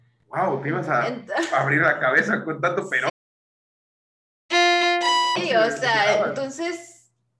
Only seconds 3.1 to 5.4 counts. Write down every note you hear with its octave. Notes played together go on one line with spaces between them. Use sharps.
F4
B5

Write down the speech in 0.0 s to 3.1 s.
Wow, te ibas a, abrir la cabeza con tanto pelo.